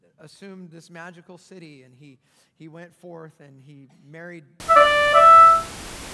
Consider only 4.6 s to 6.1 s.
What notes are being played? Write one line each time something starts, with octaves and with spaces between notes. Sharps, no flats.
E5
D5
E5